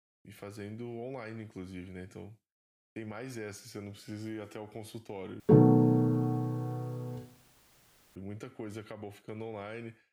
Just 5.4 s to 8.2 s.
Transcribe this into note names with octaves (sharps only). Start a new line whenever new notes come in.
B2 D#3 F#3 A3